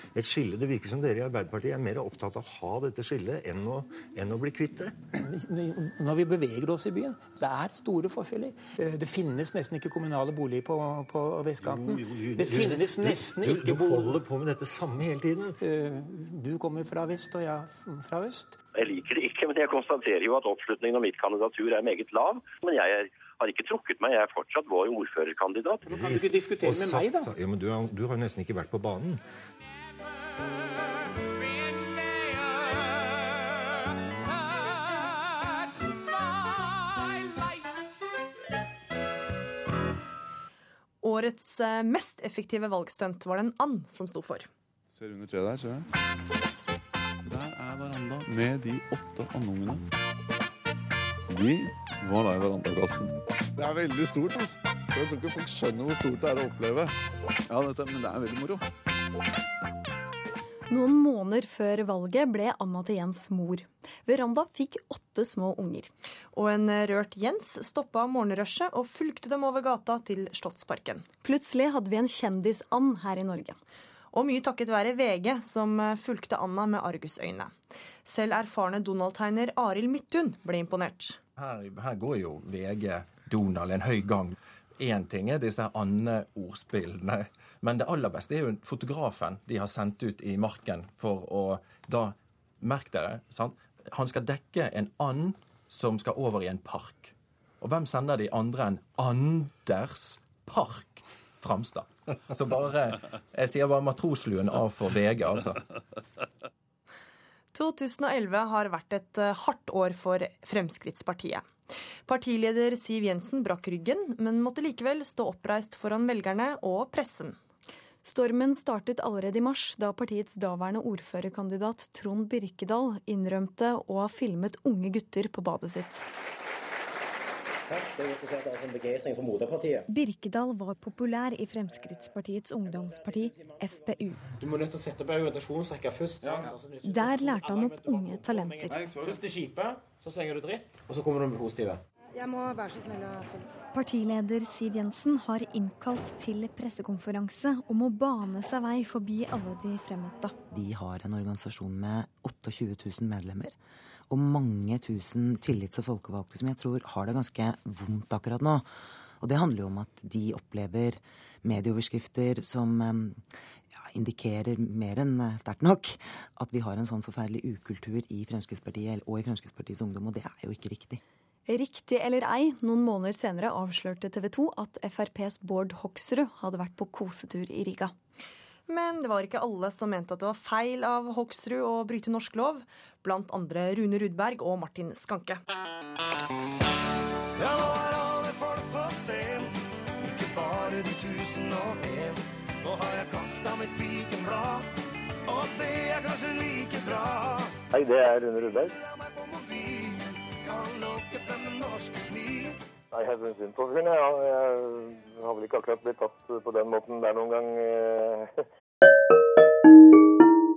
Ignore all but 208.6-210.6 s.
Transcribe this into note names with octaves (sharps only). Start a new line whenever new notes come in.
C#5 D#5
A#4
A#4 D#5
D#4
G#4
E4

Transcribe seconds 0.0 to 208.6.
et skille. Det virker som dere i Arbeiderpartiet er mer opptatt av å ha dette skillet enn å, enn å bli kvitt det. Når vi beveger oss i byen, det er store forskjeller. Eh, det finnes nesten ikke kommunale boliger på, på vestkanten. Jo, jo, jo, det finnes nesten du, ikke Du holder på med dette samme hele tiden. Eh, Du kommer fra vest, og jeg fra øst. Jeg liker det ikke, men jeg konstaterer jo at oppslutningen om mitt kandidatur er meget lav. Men jeg er, har ikke trukket meg, jeg er fortsatt vår ordførerkandidat. Kan du ikke diskutere med meg, da? Ja, men du, har- du har nesten ikke vært på banen. Årets eh, mest effektive valgstunt var det en and som sto for. Ser under treet der, ser jeg. Der er med de åtte andungene. De var da i verandakassen. Det er veldig stort, altså. Jeg tror ikke folk skjønner hvor stort det er å oppleve. Ja, dette, Men det er veldig moro. Noen måneder før valget ble Anna til Jens mor. Veranda fikk åtte små unger. Og en rørt Jens stoppa morgenrushet og fulgte dem over gata til Slottsparken. Plutselig hadde vi en kjendis-and her i Norge. Og mye takket være VG, som fulgte Anna med argusøyne. Selv erfarne Donald-tegner Arild Midthun ble imponert. Her, her går jo VG Donald en høy gang. Én ting er disse andeordspillene, men det aller beste er jo fotografen de har sendt ut i marken for å da Merk dere, sant? han skal dekke en and som skal over i en park. Og hvem sender de andre enn Anders Park Framstad? Så bare Jeg sier bare matrosluen av for VG, altså. 2011 har vært et eh, hardt år for Fremskrittspartiet. Partileder Siv Jensen brakk ryggen, men måtte likevel stå oppreist foran velgerne og pressen. Stormen startet allerede i mars, da partiets daværende ordførerkandidat Trond Birkedal innrømte å ha filmet unge gutter på badet sitt. Takk. Det er godt å se at det er sånn begeistring for moderpartiet. Birkedal var populær i Fremskrittspartiets ungdomsparti, FPU. Du må nødt til å sette opp argumentasjonsrekka først. Ja. Der lærte han opp unge talenter. Først det kjipe, så slenger du dritt, og så kommer du med positive. Jeg må være så snill å Partileder Siv Jensen har innkalt til pressekonferanse om å bane seg vei forbi alle de fremmøtte. Vi har en organisasjon med 28 000 medlemmer. Og mange tusen tillits- og folkevalgte som jeg tror har det ganske vondt akkurat nå. Og det handler jo om at de opplever medieoverskrifter som ja, indikerer mer enn eh, sterkt nok at vi har en sånn forferdelig ukultur i Fremskrittspartiet og i Fremskrittspartiets ungdom, og det er jo ikke riktig. Riktig eller ei, noen måneder senere avslørte TV 2 at FrPs Bård Hoksrud hadde vært på kosetur i Riga. Men det var ikke alle som mente at det var feil av Hoksrud å bryte norsk lov, blant andre Rune Rudberg og Martin Skanke. Ja, nå er alle folk fått se Ikke bare de tusen og en Nå har jeg kasta mitt fikenblad Og det er kanskje like bra Hei, det er Rune Rudberg. Kan lokke frem det norske smil Nei, jeg syns synd på fyren. Ja. Jeg har vel ikke akkurat blitt tatt på den måten der noen gang eh,